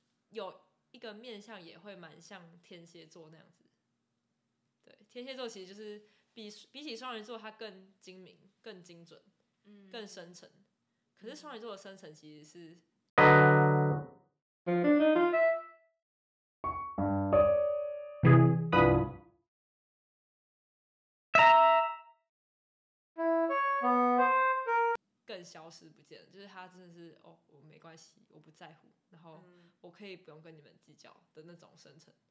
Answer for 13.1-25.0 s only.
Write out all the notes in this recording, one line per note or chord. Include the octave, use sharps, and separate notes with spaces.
D3 F#3 B4 D#5
F3
D4
D#4
F4
E5
C#6
G2
C#5 D5 D#6
C3 E3 G#4
C2 G2 F3 B4 B5 D#6
E5 A#5
E4
C#5
B3
C5
A#4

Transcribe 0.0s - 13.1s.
有一个面相也会蛮像天蝎座那样子。对，天蝎座其实就是比比起双鱼座，它更精明、更精准、嗯、更深沉。可是双鱼座的深沉其实是